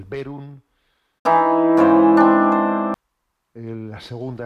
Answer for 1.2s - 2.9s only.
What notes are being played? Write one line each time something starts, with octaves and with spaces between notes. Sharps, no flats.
E3 D#4 E4
G#2 C#3 E4 C5
C4 D4
C5